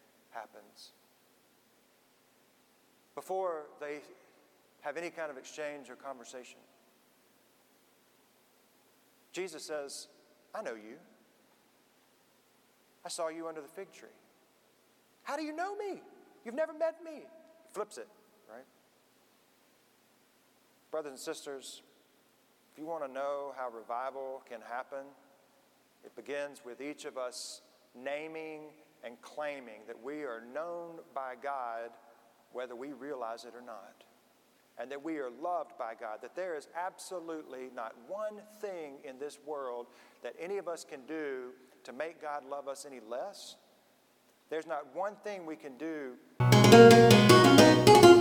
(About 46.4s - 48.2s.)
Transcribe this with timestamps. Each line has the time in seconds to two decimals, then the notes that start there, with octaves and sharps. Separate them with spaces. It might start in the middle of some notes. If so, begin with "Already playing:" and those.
Already playing: B2 F#3
46.52 G#3
46.64 G#3
46.72 A#3
46.91 A#3
47.10 G#3 B3
47.29 D#4 F#4
47.44 C#4 F4
47.58 B3 D#4
47.87 G#4
47.95 F#4
48.03 F4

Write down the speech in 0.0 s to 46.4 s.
happens. before they have any kind of exchange or conversation. Jesus says, I know you. I saw you under the fig tree. How do you know me? You've never met me. Flips it, right? Brothers and sisters, if you want to know how revival can happen, it begins with each of us naming and claiming that we are known by God whether we realize it or not and that we are loved by God, that there is absolutely not one thing in this world that any of us can do to make God love us any less. There's not one thing we can do